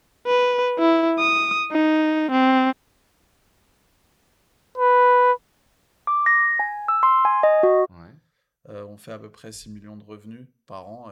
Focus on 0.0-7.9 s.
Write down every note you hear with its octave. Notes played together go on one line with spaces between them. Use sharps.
B4
E4
D#6
D#4
C4
B4
D6
A#6
G#5
E6
C6
G#5
D#5
F#4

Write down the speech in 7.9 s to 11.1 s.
Ouais. Euh, on fait à peu près 6 millions de revenus par an.